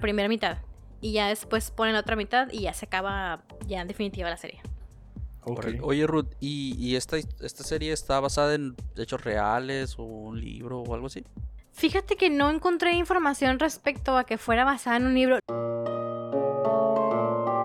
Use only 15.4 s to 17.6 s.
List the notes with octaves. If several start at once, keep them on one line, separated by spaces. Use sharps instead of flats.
A#2
D#5
C#3
A3
C5
A#2
G4